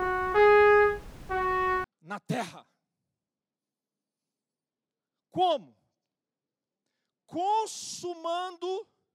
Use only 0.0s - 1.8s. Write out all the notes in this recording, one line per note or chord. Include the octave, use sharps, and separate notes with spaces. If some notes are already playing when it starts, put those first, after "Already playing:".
Already playing: F#4
G#4
F#4